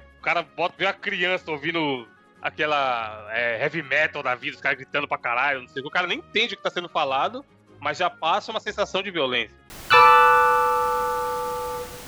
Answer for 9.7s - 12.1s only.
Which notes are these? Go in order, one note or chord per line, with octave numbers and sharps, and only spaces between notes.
B4 A5 D6 E6 F#6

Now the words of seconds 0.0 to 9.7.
O cara bota vê a criança ouvindo aquela é, heavy metal da vida, os caras gritando pra caralho, não sei o que. O cara nem entende o que tá sendo falado, mas já passa uma sensação de violência.